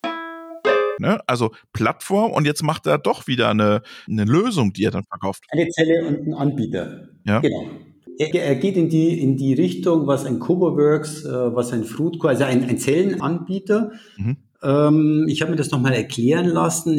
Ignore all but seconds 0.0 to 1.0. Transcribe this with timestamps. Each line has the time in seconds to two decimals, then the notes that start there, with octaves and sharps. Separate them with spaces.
0.04 E4
0.65 G#4 C5 D5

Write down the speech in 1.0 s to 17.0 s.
Ne? Also Plattform und jetzt macht er doch wieder eine, eine Lösung, die er dann verkauft. Eine Zelle und ein Anbieter. Ja. Genau. Er, er geht in die, in die Richtung, was ein Coboworks, äh, was ein Fruitcore, also ein, ein Zellenanbieter. Mhm. Ähm, ich habe mir das nochmal erklären lassen.